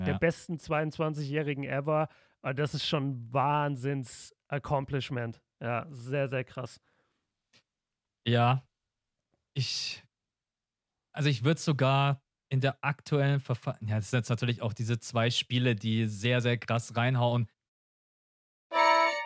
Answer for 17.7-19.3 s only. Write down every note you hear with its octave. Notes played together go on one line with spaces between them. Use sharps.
E4 D5 A#5 C#7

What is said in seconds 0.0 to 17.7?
der besten 22-Jährigen ever. Das ist schon Wahnsinns-Accomplishment. Ja, sehr, sehr krass. Ja, ich, also ich würde sogar in der aktuellen Verfassung, ja, das sind jetzt natürlich auch diese zwei Spiele, die sehr, sehr krass reinhauen.